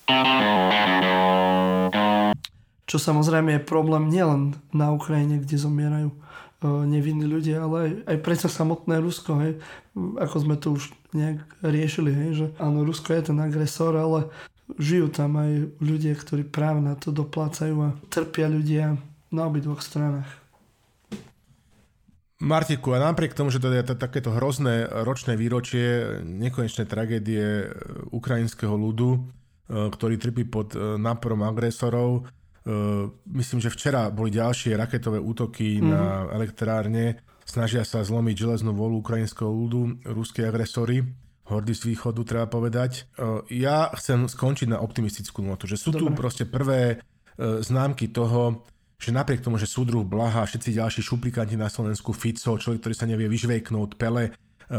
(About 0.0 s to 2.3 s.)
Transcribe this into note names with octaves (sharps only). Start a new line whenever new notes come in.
C3
C3
G#2
F#2
G#2
F#2
F#2
G#2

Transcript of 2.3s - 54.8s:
Čo samozrejme je problém nielen na Ukrajine, kde zomierajú e, nevinní ľudia, ale aj, aj predsa samotné Rusko, hej, ako sme to už nejak riešili, hej, že áno, Rusko je ten agresor, ale žijú tam aj ľudia, ktorí práve na to doplácajú a trpia ľudia na obidvoch stranách. Martiku, a napriek tomu, že to je takéto hrozné ročné výročie, nekonečné tragédie e, ukrajinského ľudu, e, ktorý trpí pod náporom agresorov, myslím, že včera boli ďalšie raketové útoky mm-hmm. na elektrárne, snažia sa zlomiť železnú volu ukrajinského ľudu, ruské agresory, hordy z východu, treba povedať. Ja chcem skončiť na optimistickú notu, že sú Dobre. tu proste prvé známky toho, že napriek tomu, že súdruh Blaha všetci ďalší šuplikanti na Slovensku, Fico, človek, ktorý sa nevie vyžvejknúť, Pele,